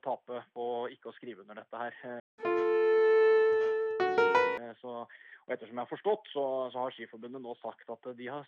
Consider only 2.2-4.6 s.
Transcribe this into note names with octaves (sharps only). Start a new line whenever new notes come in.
F4 A4
F#4
A#4
B4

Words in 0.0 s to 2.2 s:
tape på ikke å skrive under dette her.